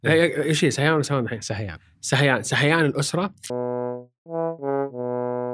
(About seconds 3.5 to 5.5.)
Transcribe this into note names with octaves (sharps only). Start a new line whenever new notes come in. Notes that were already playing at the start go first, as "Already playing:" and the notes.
Already playing: B2
E3
C#3
B2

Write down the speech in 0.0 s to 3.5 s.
إيش هي سحيان ولا سحوان الحين؟ سحيان. سحيان. سحيان الأسرة